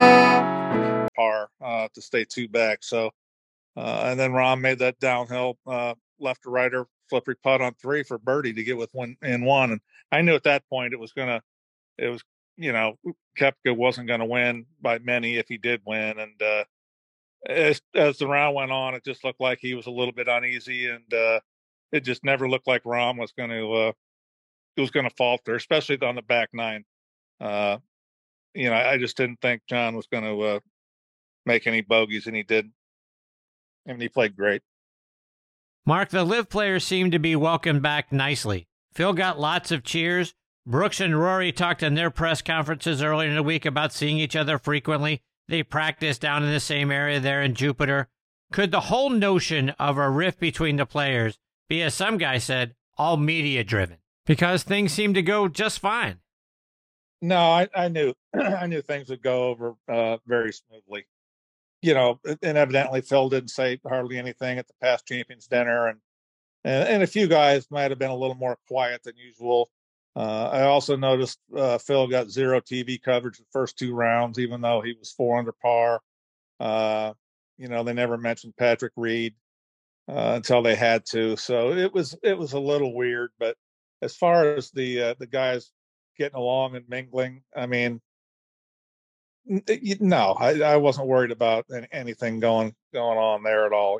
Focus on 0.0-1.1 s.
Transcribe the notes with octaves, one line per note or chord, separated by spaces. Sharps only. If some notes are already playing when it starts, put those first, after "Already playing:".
Already playing: C#3 F#3 B3 C#4 E4
B2 A3 E4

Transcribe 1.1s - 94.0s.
par uh, to stay two back. So, uh, and then Rahm made that downhill uh, left to righter slippery putt on three for birdie to get with one in one. And I knew at that point it was gonna, it was you know, Koepka wasn't going to win by many if he did win, and uh, as as the round went on, it just looked like he was a little bit uneasy, and uh, it just never looked like Rahm was going to uh, was going to falter, especially on the back nine. Uh, you know, I just didn't think Jon was going to uh, make any bogeys, and he did. Mean, he played great. Mark, the LIV players seemed to be welcomed back nicely. Phil got lots of cheers. Brooks and Rory talked in their press conferences earlier in the week about seeing each other frequently. They practice down in the same area there in Jupiter. Could the whole notion of a rift between the players be, as some guy said, all media driven? Because things seem to go just fine. No, I, I knew I knew things would go over uh, very smoothly. You know, and evidently Phil didn't say hardly anything at the past champions dinner, and and, and a few guys might have been a little more quiet than usual. Uh, I also noticed uh, Phil got zero TV coverage the first two rounds, even though he was four under par. Uh, you know, they never mentioned Patrick Reed uh, until they had to, so it was it was a little weird. But as far as the uh, the guys getting along and mingling, I mean, no, I, I wasn't worried about anything going going on there at all.